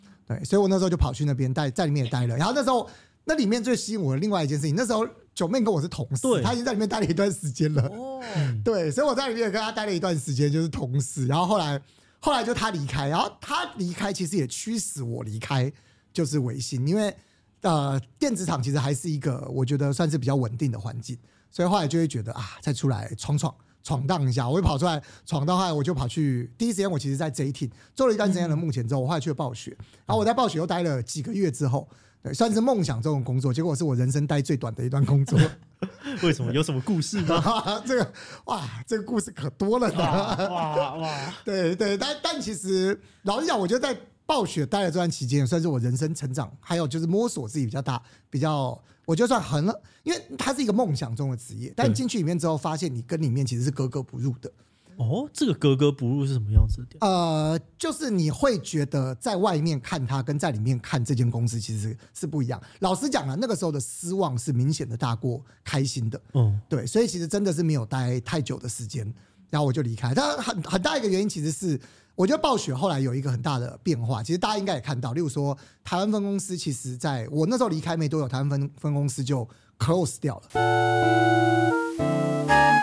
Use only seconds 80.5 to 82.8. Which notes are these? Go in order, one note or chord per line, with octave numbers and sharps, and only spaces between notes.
A#2 A4 F#5
E4
A#4
D3 F3 C4 E5
D2 D5 G#5 A#5
A#3